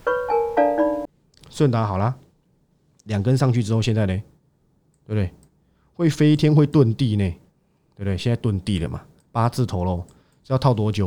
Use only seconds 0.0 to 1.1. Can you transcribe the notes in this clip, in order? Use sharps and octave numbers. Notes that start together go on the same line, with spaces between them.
B4 C#5 B5 C#6
A#4 G#5 A5
D4 A4 D5 F5 A5 A#5
D#4 D5 B5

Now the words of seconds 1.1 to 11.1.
顺达好啦，两根上去之后，现在呢，对不对？会飞天，会遁地呢，对不对？现在遁地了嘛，八字头喽。要套多久？